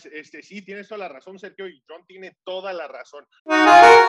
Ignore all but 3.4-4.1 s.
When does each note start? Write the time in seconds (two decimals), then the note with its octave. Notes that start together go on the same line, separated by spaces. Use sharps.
3.49 D#4 F#4
3.66 F4 G#4
3.82 F#4 A#4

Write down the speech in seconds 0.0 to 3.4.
Este, sí, tienes toda la razón, Sergio, y John tiene toda la razón.